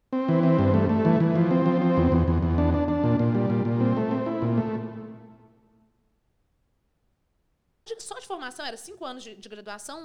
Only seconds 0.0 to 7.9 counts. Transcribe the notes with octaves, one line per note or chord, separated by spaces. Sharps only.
C4
E3
C4
G2
A3
A3
E3
E3
F3
C4
F3
C4
E2
E2
E2
E2
D4
D4
D4
A#2
A#2
G3
A#2
A#2
C4
A3
C4
E4
A#2
A3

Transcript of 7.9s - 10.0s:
de, só de formação era 5 anos de, de, graduação,